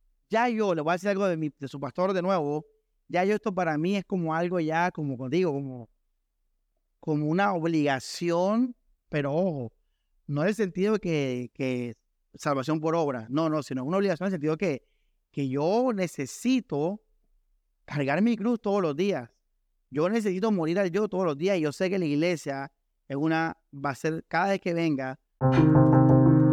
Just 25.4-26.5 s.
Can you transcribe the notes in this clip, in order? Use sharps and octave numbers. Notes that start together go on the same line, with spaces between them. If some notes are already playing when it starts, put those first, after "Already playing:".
C3
D#3
C3
C3
C3
D#3